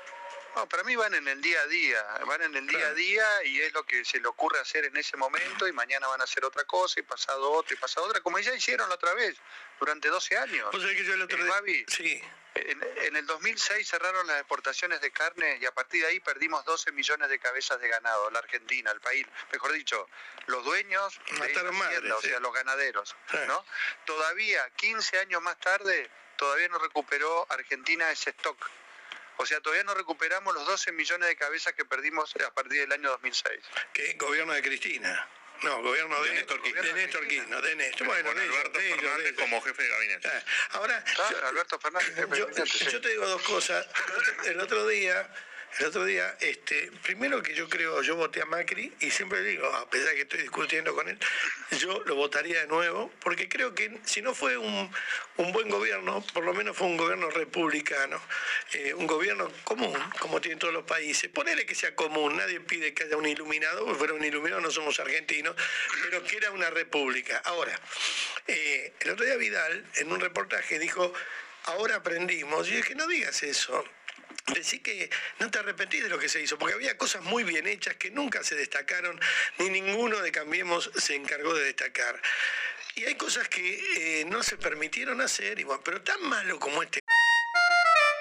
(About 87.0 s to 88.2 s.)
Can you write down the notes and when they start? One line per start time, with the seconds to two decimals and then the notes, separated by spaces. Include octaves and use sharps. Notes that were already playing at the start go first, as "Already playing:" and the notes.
87.09 A#5
87.55 F5
87.69 F5
87.84 E5
87.95 D#5
88.00 D5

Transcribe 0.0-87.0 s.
No, para mí van en el día a día, van en el día a día y es lo que se le ocurre hacer en ese momento y mañana van a hacer otra cosa y pasado otra y pasado otra, como ya hicieron la otra vez, durante 12 años. O sea que yo el otro eh, día... sí. En, el 2006 cerraron las exportaciones de carne y a partir de ahí perdimos 12 millones de cabezas de ganado, la Argentina, el país, mejor dicho, los dueños de o sea, los ganaderos, ¿no? Todavía, 15 años más tarde, todavía no recuperó Argentina ese stock. O sea, todavía no recuperamos los 12 millones de cabezas que perdimos a partir del año 2006. ¿Qué gobierno de Cristina? No, gobierno de, Néstor Kirchner. De Néstor Kirchner, de Néstor. Bueno, Alberto Fernández como jefe de gabinete. Ah, ahora, Alberto Fernández, jefe yo, de gabinete. Yo te digo dos cosas. El otro día el otro día, este, primero que yo creo, yo voté a Macri y siempre digo, a pesar de que estoy discutiendo con él, yo lo votaría de nuevo, porque creo que si no fue un, buen gobierno, por lo menos fue un gobierno republicano, eh, un gobierno común, como tienen todos los países. Ponele que sea común, nadie pide que haya un iluminado, porque fuera un iluminado no somos argentinos, pero que era una república. Ahora, eh, el otro día Vidal, en un reportaje, dijo, ahora aprendimos, y es que no digas eso Decir que no te arrepentís de lo que se hizo, porque había cosas muy bien hechas que nunca se destacaron, ni ninguno de Cambiemos se encargó de destacar. Y hay cosas que eh, no se permitieron hacer, igual, pero tan malo como este